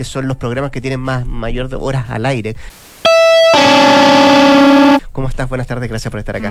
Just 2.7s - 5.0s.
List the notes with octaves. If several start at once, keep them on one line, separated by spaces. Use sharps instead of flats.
E5
C#4 D4